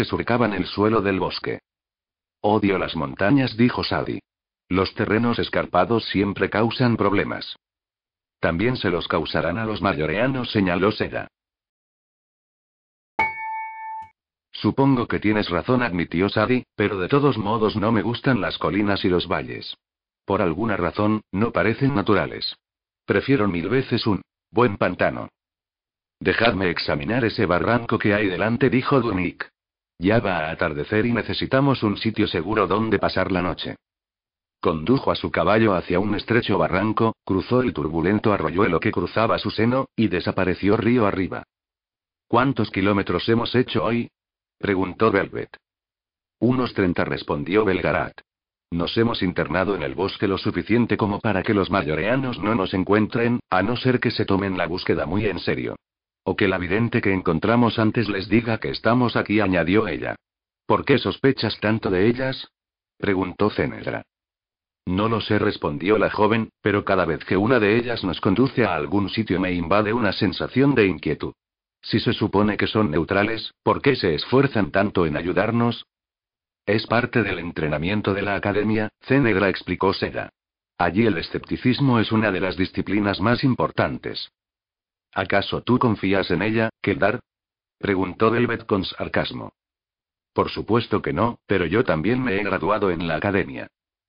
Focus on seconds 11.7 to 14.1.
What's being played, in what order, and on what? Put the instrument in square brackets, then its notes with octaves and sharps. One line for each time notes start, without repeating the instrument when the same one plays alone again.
[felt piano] A5 C#7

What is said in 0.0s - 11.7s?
surcaban el suelo del bosque. Odio las montañas, dijo Sadi. Los terrenos escarpados siempre causan problemas. También se los causarán a los mayoreanos, señaló Seda.